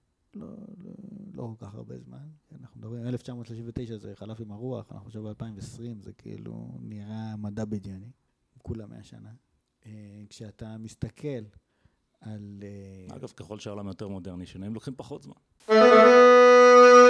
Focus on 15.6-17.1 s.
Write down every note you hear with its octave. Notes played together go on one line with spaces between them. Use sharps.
A3
B3
A3
B3